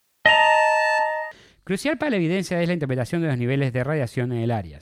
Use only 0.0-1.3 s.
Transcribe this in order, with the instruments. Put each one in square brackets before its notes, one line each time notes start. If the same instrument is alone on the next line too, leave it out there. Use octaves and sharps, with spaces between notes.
[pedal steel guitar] D#5 A#5 [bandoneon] A5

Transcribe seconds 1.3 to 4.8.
Crucial para la evidencia es la interpretación de los niveles de radiación en el área.